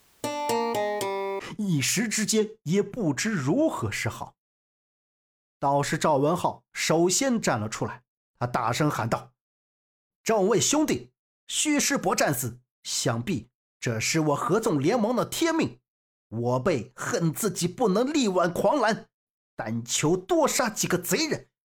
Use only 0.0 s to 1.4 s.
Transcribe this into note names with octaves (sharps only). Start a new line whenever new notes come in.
D4
A#3
G#3
G3